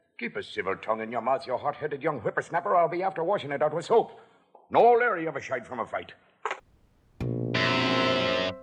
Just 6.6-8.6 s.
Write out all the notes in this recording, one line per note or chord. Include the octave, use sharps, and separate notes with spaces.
A#1 B2
F#2 C4 C5 E5